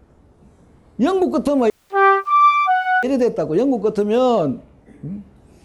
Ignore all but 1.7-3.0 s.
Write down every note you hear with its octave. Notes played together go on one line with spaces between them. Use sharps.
G4
D6
F#5